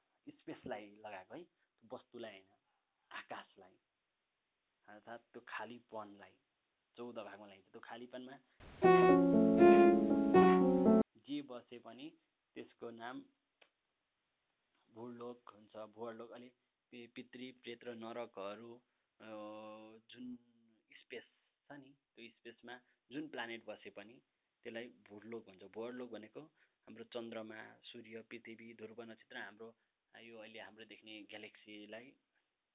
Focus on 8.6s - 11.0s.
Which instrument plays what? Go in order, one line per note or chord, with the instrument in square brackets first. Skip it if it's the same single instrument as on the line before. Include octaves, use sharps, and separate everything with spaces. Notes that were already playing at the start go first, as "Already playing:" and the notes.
[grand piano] F3 [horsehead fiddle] F#4
[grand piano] C#4
A3
[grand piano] G#3 [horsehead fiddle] F4
[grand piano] E4
C#4
[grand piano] F#3 [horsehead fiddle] F#4
[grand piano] C4
A3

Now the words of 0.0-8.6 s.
स्पेसलाई लगाएको है वस्तुलाई होइन आकाशलाई अर्थात् त्यो खालीपनलाई। चौध भागमा लगाइन्छ त्यो खालीपनमा